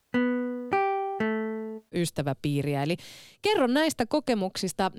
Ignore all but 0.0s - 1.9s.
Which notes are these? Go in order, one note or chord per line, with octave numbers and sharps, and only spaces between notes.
B3
G4
A3